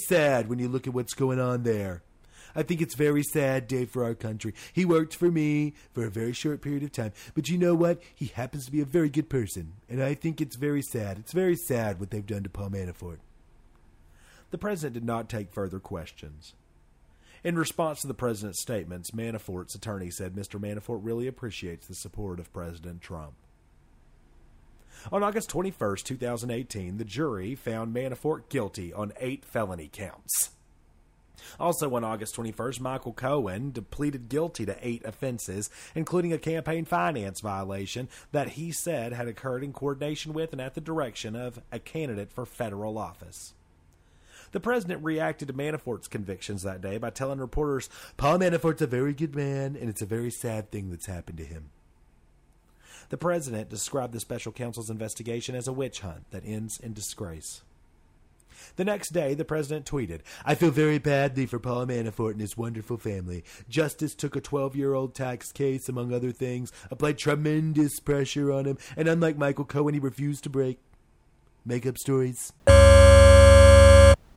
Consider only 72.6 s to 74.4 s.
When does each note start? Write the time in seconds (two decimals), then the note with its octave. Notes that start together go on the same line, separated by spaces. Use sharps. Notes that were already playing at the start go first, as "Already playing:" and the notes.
72.67 C#2 F#2 C#5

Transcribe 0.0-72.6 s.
sad when you look at what's going on there. I think it's very sad day for our country. He worked for me for a very short period of time, but you know what? He happens to be a very good person, and I think it's very sad. It's very sad what they've done to Paul Manafort. The president did not take further questions. In response to the president's statements, Manafort's attorney said Mr. Manafort really appreciates the support of President Trump. On August 21, 2018, the jury found Manafort guilty on eight felony counts. Also on August 21st, Michael Cohen pleaded guilty to eight offenses, including a campaign finance violation that he said had occurred in coordination with and at the direction of a candidate for federal office. The president reacted to Manafort's convictions that day by telling reporters, Paul Manafort's a very good man, and it's a very sad thing that's happened to him. The president described the special counsel's investigation as a witch hunt that ends in disgrace. The next day, the president tweeted, I feel very badly for Paul Manafort and his wonderful family. Justice took a 12 year old tax case, among other things, applied tremendous pressure on him, and unlike Michael Cohen, he refused to break. Make up stories